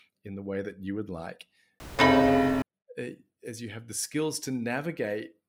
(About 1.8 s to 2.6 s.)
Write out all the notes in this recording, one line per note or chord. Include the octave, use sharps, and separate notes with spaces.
F1 C#3 A3 D#4 B5